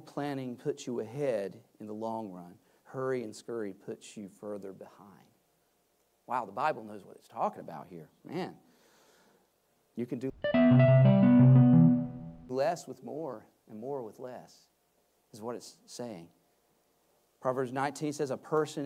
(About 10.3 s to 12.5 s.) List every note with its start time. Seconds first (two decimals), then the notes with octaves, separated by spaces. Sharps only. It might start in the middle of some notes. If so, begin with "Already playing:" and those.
10.44 D5
10.54 B3 E5
10.71 C3
10.79 E5
10.88 C3
11.05 G3 D5
11.23 B3
11.39 C3
11.55 B3
11.73 E3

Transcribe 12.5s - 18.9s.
less with more and more with less, is what it's saying. Proverbs 19 says, A person